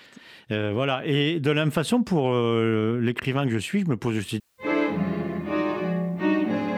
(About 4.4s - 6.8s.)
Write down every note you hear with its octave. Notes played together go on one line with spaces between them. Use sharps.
D4 E4 G#4 A4 C5
F2 C#3 E3 G3 G#3 F4
D#4 F4 F#4 G#4 D5
F3 G#3
G3 D4 D#4 F#4
A2 F#3 A3 C4 D4 G#4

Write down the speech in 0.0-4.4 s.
Euh, voilà. Et de la même façon, pour euh, l'écrivain que je suis, je me pose aussi